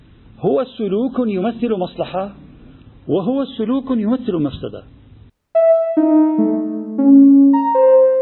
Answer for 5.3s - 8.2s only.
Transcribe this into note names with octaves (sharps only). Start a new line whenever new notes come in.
E5
D#4
A3
C#4
A#5
C5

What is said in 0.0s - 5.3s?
هو سلوك يمثل مصلحة وهو سلوك يمثل مفسدة.